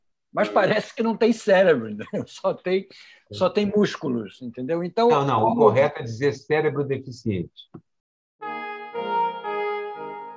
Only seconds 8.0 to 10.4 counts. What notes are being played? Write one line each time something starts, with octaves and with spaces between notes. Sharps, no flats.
D#3 A#3 G#4
A#2 F3 G#3 A#4
D#3 G#3 G#4
C3 D#3 G#3 A#4